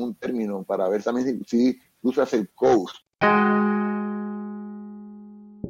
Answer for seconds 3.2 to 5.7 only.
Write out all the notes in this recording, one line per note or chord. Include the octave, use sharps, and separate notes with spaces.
G#3 F#4 D#5 G5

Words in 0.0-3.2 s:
un término para ver también si, el coast.